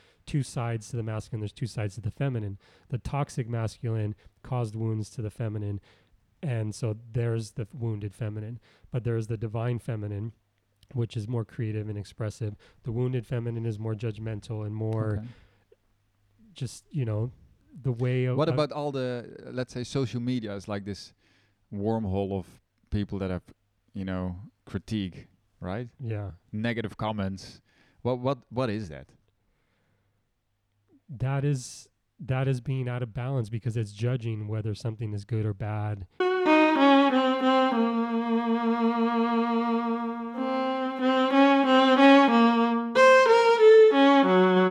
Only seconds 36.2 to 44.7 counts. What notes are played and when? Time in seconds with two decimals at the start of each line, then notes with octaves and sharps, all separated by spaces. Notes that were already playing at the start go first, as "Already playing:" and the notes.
Already playing: F#4
36.46 D#4
36.79 C#4
37.12 C4
37.44 C4
37.76 A#3
40.36 C4
41.01 C4
41.34 C#4
41.66 C4
41.99 C#4
42.31 A#3
42.96 C5
43.29 A#4
43.61 A4
43.94 C#4
44.26 F#3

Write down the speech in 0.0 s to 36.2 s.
two sides to the masculine there's two sides to the feminine. The toxic masculine caused wounds to the feminine and so there's the wounded feminine but there's the divine feminine which is more creative and expressive the wounded feminine is more judgmental and more Okay. just you know the way of What about all the, uh, let's say, social media is like this wormhole of people that have, you know, critique, right? yeah Negative comments. What what what is that? that is that is being out of balance because it's judging whether something is good or bad,